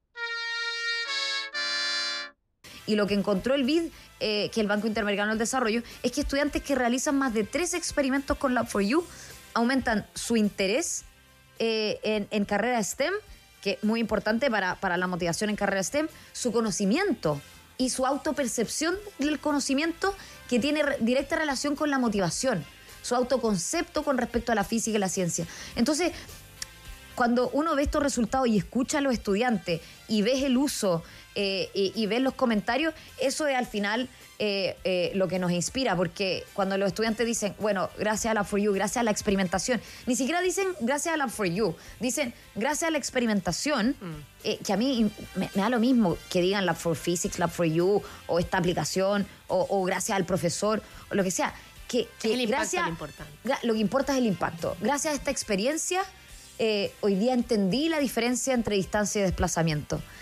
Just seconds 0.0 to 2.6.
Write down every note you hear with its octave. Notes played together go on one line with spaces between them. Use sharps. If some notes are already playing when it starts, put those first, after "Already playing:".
A#4
E4 A4 C#5
A3 C#4 F4 D5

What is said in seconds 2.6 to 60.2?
Y lo que encontró el BID eh, que el Banco Interamericano del Desarrollo, es que estudiantes que realizan más de tres experimentos con Lab4U aumentan su interés eh, en, carrera STEM que es muy importante para, para la motivación en carrera STEM, su conocimiento y su autopercepción del conocimiento que tiene directa relación con la motivación, su autoconcepto con respecto a la física y la ciencia. Entonces, cuando uno ve estos resultados y escucha a los estudiantes y ves el uso eh, y, ves los comentarios, eso es al final eh, eh, lo que nos inspira, porque cuando los estudiantes dicen, bueno, gracias a la For You, gracias a la experimentación, ni siquiera dicen gracias a la For You, dicen gracias a la experimentación, mm. que a mí me, da lo mismo que digan la For Physics, la For You, o esta aplicación, o, gracias al profesor, o lo que sea. Que, que el gracias, lo que importa es el impacto. Gracias a esta experiencia, eh, hoy día entendí la diferencia entre distancia y desplazamiento.